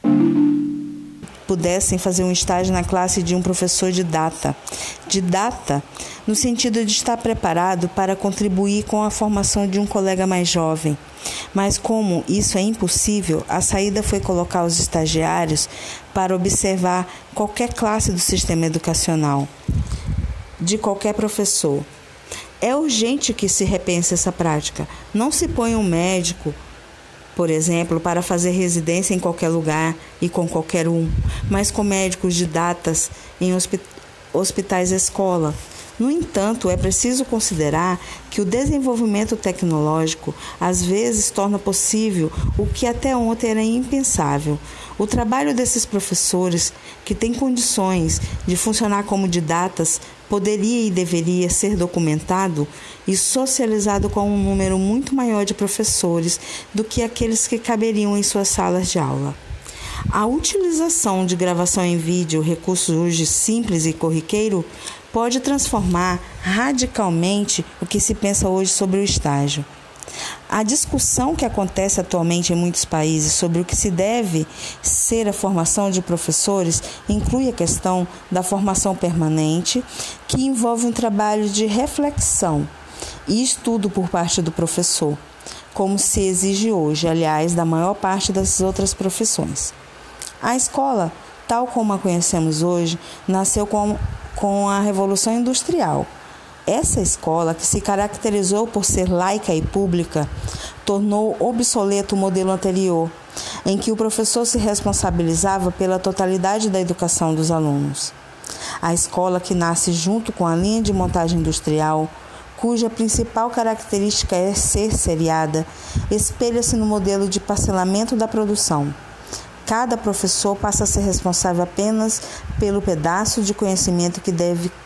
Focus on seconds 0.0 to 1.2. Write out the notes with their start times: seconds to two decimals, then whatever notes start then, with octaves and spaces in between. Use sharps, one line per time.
0.04 D3 G3 A#3 D4
0.20 E4
0.36 D4